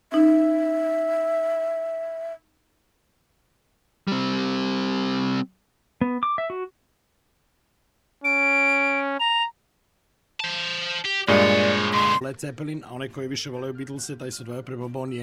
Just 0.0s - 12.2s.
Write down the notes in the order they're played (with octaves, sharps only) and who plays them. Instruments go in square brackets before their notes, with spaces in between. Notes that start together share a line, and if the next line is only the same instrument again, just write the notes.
[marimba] C#4 D#4 [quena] E5
[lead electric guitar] G3 C4
[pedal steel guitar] B3
D6
E5
F#4
[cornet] C#4 [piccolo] D7
[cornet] A#5 [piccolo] F7
[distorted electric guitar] C5 A5
G4
[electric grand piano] G2 A#2 G#3 [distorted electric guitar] C4 C#5 [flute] D5
[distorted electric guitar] B2 D3 [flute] C6